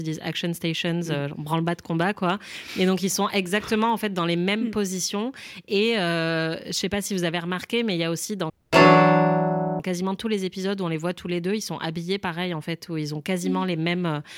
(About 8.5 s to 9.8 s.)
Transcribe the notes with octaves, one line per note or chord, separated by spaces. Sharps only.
E3 F#3 D4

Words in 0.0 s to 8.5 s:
Ils disent action stations, euh, branle-bas de combat, quoi. Et donc, ils sont exactement, en fait, dans les mêmes positions. Et euh, je sais pas si vous avez remarqué, mais il y a aussi dans